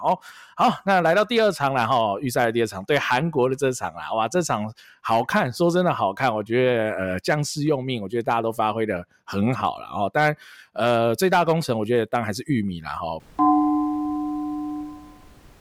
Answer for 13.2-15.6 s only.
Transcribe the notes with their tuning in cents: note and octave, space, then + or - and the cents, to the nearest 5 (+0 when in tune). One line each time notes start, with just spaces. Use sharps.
D4 +40 F#5 +0 C6 -30